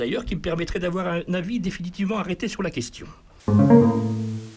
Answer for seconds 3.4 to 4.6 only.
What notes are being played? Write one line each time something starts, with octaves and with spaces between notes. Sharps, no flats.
G#2
C#3
A#3
A2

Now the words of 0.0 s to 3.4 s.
d'ailleurs qui me permettrait d'avoir un avis définitivement arrêté sur la question.